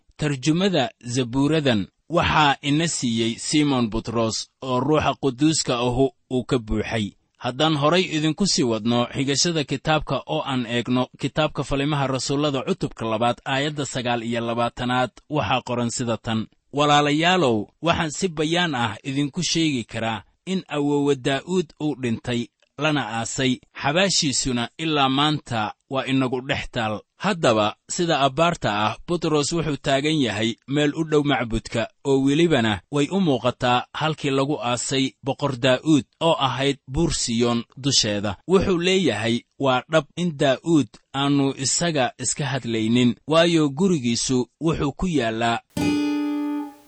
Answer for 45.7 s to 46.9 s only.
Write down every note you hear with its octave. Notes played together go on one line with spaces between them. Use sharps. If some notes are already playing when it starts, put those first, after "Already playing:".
D4 G#4